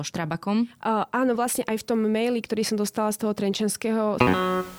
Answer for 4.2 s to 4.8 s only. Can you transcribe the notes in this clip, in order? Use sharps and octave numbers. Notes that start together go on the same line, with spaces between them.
B2
F#2
F#3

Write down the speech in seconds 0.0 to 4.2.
Štrabakom. Uh, áno, vlastne aj v tom maili, ktorý som dostala z toho Trenčianského